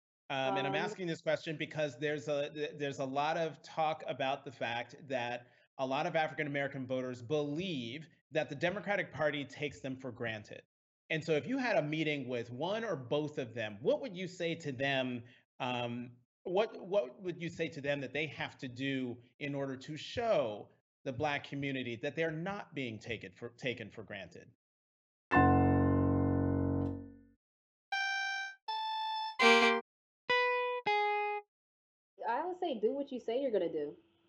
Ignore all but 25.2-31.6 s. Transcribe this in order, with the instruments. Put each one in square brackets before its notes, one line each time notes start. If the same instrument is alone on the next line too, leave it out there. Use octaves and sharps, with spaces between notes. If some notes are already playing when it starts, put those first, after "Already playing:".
[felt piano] F#1 F#5 C6 A6 E7
[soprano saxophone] G5
A5
[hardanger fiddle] A#3 G4 [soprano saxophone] C6
[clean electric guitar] B4
G#4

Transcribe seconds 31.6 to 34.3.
I would say do what you say you're going to do.